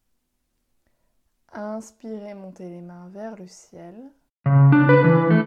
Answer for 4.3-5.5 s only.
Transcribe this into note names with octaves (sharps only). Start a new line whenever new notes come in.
C#3
D4
B4
E3
A3